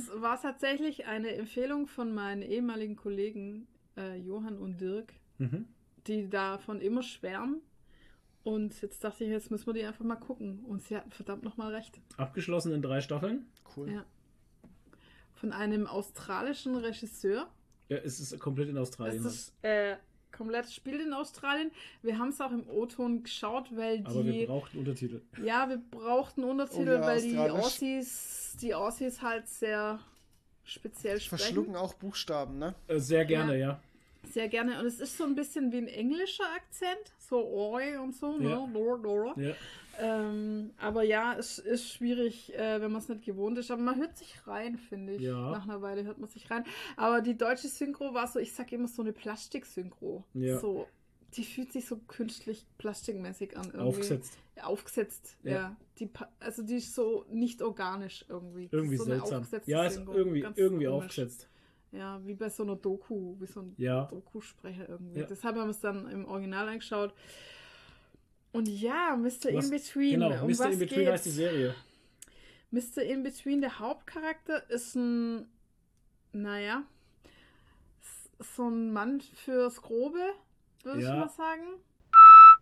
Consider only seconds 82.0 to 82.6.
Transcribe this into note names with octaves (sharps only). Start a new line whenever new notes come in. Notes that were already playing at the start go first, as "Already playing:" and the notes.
E6